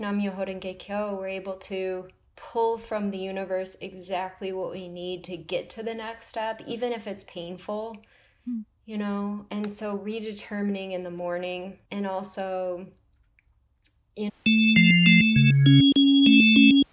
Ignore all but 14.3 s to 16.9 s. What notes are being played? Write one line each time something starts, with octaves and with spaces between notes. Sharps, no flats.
A3
F3
A3
C#3
C#4
C#4
A3
C#4